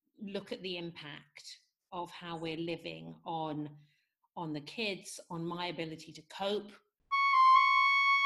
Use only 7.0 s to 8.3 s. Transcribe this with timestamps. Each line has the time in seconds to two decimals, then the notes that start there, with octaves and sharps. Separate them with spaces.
7.12 C#6
7.33 C6
7.55 C#6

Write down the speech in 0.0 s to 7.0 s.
look at the impact of how we're living on on the kids, on my ability to cope.